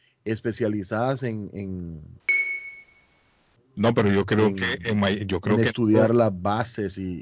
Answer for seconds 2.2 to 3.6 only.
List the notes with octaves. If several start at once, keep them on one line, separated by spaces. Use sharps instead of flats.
C#7